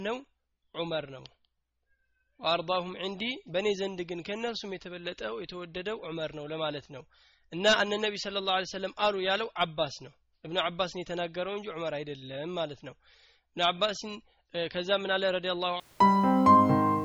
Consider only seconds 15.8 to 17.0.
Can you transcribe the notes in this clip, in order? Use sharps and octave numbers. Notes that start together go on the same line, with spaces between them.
G3 B5
C4
G#2 C6
D#3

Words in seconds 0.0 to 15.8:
ነው? ዑመር ነው። ወአርዳሁም ዕንዲ በእኔ ዘንድ ግን ከእነርሱም የተበለጠው የተወደደው ዑመር ነው ለማለት ነው እና አነ ነቢ ስለ ላሁ ሰለም አሉ ያለው አባስ ነው። እብኑ አባስን የተናገረው እንጂ ዑመር አይደለም ማለት ነው። እብኑ አባስን ከዛ ምን አለ? ረዲ ላሁ